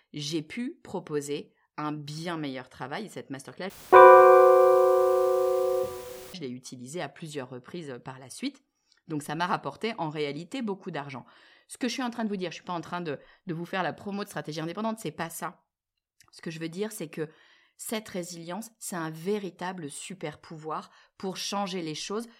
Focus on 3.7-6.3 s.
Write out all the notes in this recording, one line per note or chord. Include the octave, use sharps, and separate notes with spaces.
F#4 B4 C5 D6